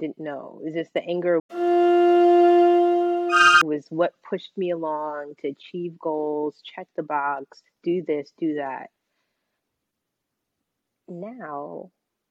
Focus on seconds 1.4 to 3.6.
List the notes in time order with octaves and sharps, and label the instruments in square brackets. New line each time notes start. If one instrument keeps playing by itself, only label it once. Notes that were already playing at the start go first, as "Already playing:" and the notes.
[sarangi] F4
[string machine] D#6 F6 G6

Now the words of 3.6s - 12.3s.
was what pushed me along to achieve goals, check the box, do this, do that. Now